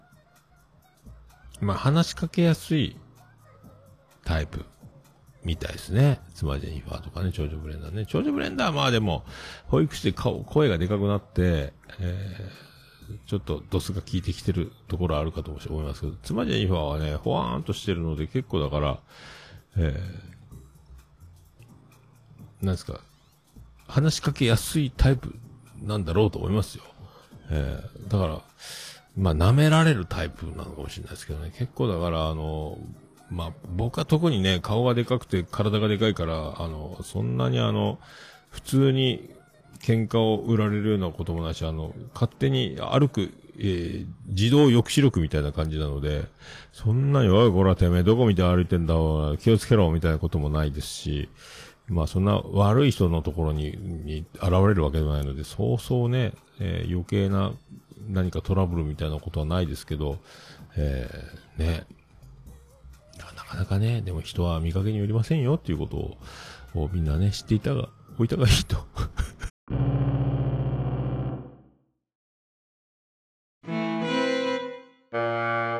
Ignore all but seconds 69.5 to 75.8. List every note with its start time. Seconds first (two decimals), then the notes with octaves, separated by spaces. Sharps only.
69.70 B1 C#3
73.65 E3 A3
74.05 C4 B4
75.13 A#2